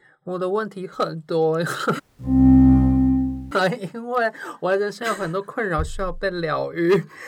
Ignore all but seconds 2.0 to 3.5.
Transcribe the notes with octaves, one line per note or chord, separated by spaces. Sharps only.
C2 C4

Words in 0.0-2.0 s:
我的问题很多，